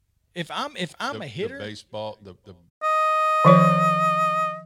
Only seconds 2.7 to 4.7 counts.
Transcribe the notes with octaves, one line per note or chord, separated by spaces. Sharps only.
D#5
D#3 F3 C#5